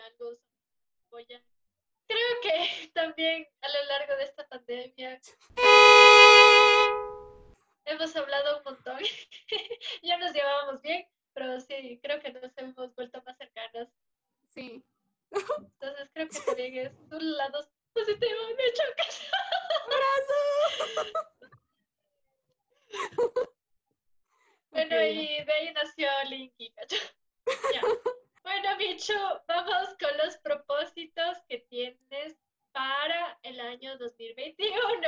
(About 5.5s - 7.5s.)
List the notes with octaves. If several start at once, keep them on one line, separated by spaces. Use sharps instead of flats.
G#4 B4